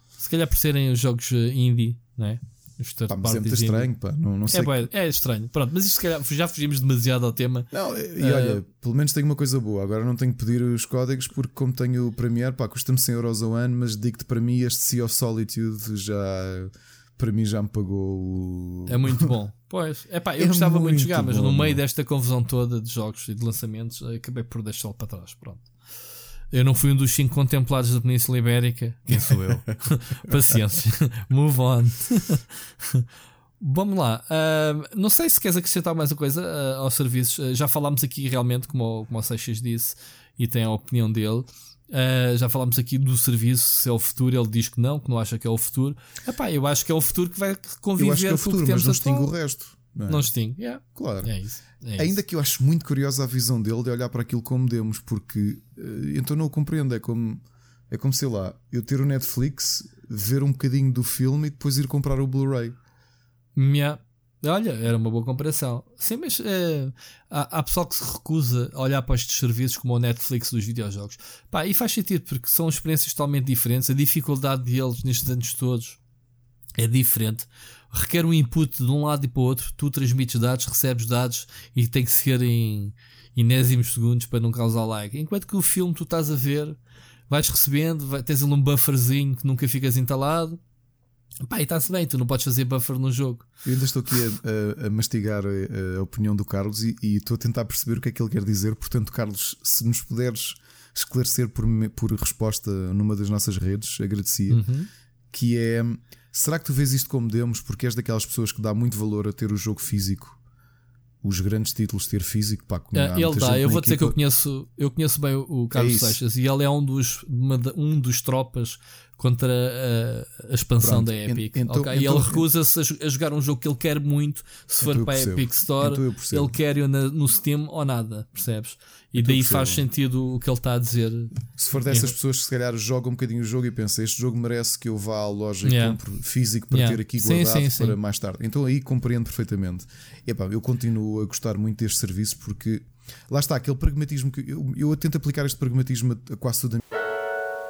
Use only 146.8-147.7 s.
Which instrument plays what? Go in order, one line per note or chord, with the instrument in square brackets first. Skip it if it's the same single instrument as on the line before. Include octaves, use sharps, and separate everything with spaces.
[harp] A4 A#4 C#5 E5 F#5